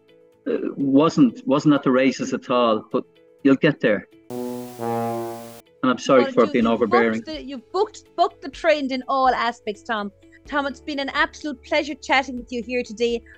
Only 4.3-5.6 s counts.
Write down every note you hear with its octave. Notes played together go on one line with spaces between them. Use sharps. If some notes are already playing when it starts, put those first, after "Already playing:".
Already playing: B2
A#2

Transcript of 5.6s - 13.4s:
And I'm sorry for you, being overbearing. The, you've booked booked the trend in all aspects, Tom. Tom, it's been an absolute pleasure chatting with you here today.